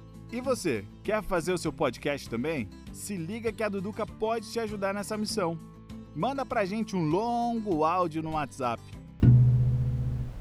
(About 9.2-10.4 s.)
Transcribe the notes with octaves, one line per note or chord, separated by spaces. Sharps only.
C#2 B2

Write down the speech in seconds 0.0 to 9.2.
E você, quer fazer o seu podcast também? Se liga que a Duduca pode te ajudar nessa missão. Manda pra gente um longo áudio no WhatsApp.